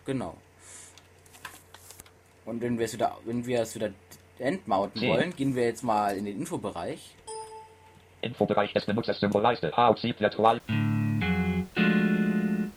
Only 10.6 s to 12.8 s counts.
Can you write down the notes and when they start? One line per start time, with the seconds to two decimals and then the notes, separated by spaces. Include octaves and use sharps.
10.69 A2 D3
11.21 F2 F#3 F#4 G#4
11.77 F3 G#3 A3 D4 F4 F#4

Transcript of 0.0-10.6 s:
genau. Und wenn wir es wieder, wenn wir es wieder entmounten C. wollen, gehen wir jetzt mal in den Infobereich. Infobereich des Benutzers Symbolleiste. HC Virtual